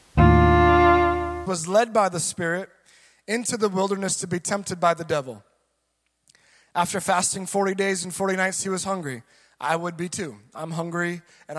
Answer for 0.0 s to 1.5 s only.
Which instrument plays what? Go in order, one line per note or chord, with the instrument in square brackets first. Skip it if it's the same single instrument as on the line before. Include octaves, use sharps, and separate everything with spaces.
[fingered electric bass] D#2 A2 [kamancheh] D4 F4